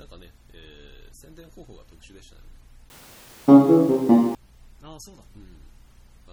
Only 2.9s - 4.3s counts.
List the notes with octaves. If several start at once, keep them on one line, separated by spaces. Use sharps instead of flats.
C#3
E3
C3
A#2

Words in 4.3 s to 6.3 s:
ああそうだ、うん。